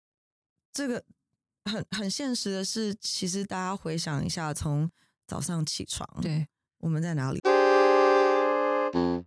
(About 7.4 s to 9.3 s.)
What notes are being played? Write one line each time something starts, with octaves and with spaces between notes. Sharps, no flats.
D4 G4 G#4 C5
F2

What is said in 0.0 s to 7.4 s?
这个很很现实的是，其实大家回想一下，从早上起床，对，我们在哪里？